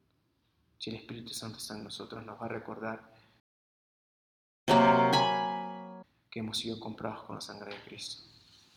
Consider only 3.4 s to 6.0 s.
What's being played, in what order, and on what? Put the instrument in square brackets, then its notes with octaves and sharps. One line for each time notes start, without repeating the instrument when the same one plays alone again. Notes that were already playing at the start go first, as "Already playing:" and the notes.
[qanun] C3 F#3 A#3
G#5 B5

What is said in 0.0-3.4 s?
Si el Espíritu Santo está en nosotros, nos va a recordar